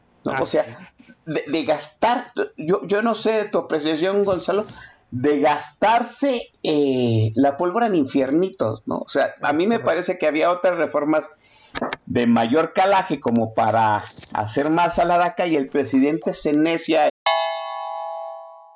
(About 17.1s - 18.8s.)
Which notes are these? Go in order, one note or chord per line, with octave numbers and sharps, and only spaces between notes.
E5 G5 G#5 B5 C#6